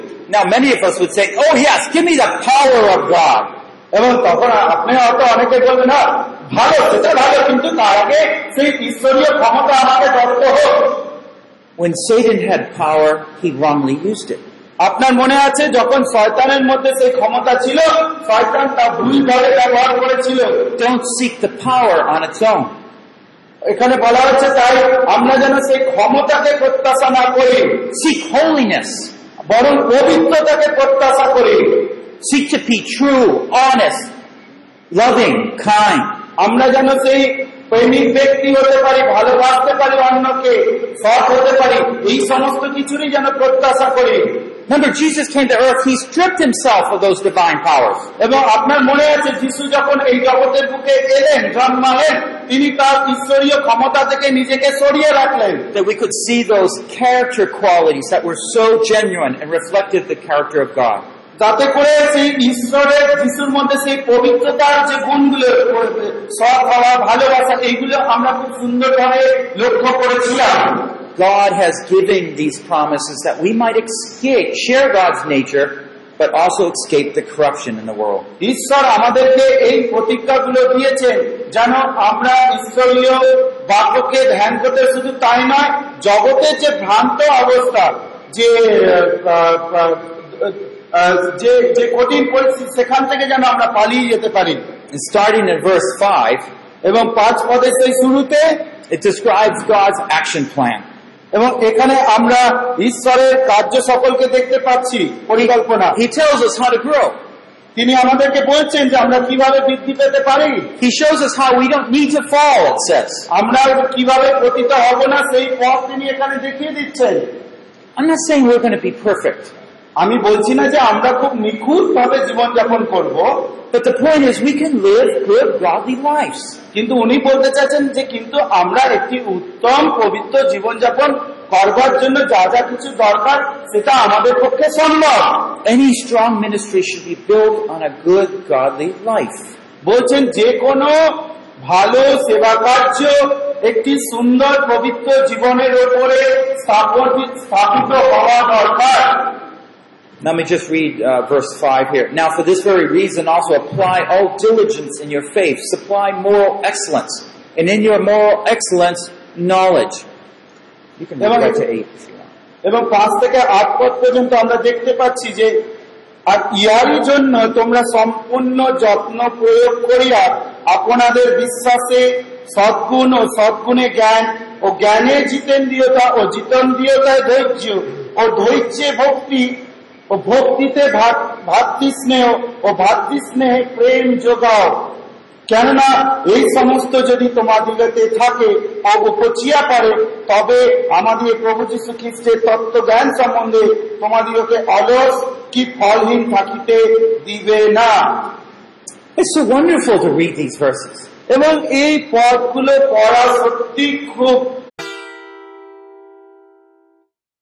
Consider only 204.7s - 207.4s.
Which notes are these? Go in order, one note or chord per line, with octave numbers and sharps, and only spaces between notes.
E4 G4 A#4